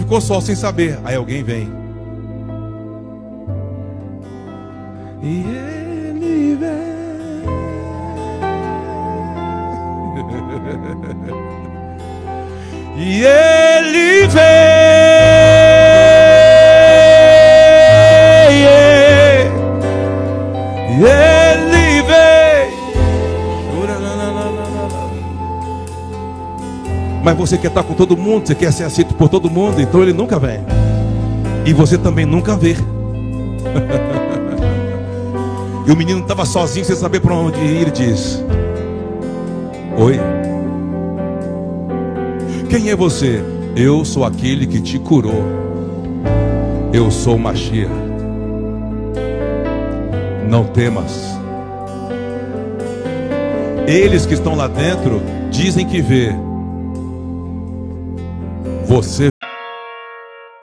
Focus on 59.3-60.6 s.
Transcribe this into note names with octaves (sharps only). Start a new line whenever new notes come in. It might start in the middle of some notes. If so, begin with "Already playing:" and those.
A#4 C#5 E5 F5